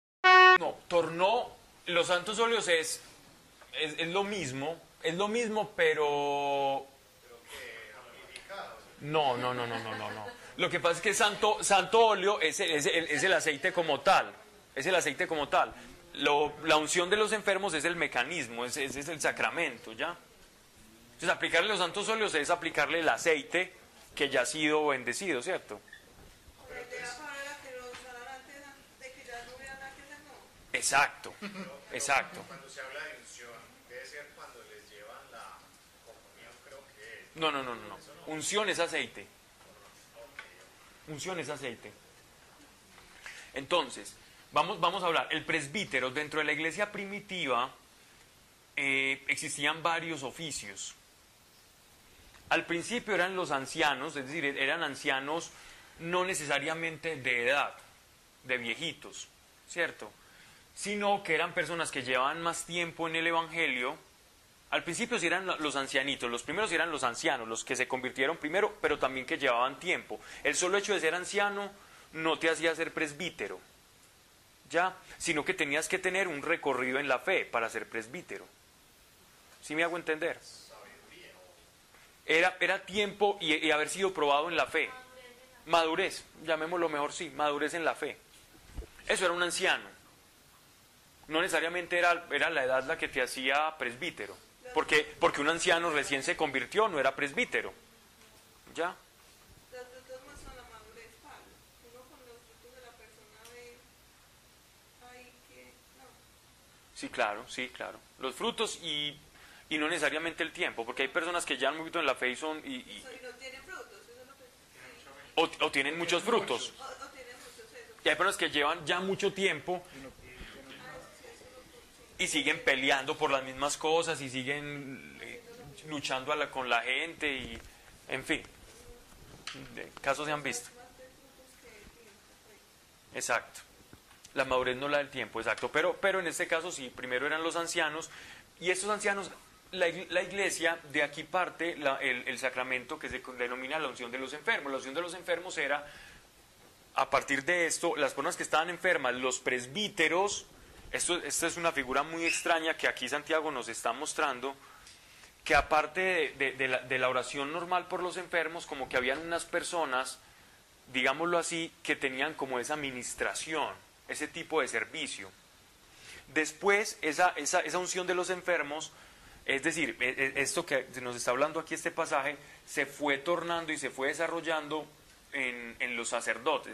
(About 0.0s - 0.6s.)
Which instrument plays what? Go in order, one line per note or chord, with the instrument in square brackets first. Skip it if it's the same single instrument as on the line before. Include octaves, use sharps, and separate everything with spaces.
[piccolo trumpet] F#4